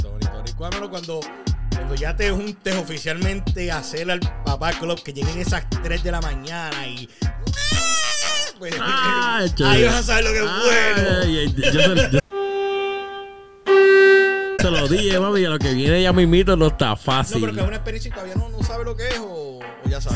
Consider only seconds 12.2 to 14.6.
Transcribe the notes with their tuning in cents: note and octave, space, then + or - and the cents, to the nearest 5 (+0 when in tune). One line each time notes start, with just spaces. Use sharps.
G4 +10
G4 -15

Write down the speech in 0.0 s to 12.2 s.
Tony, Tony. Cuámelo cuando, cuando ya te juntes oficialmente a hacer al papá club, que lleguen esas 3 de la mañana y. Pues, Ah, ahí vas a saber lo que es bueno. Yo, se, yo